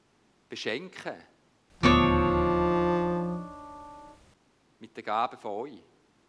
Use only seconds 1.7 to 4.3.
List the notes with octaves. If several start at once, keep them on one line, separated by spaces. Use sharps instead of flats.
D#1 D2 F3 B3 D4 D#4 C#5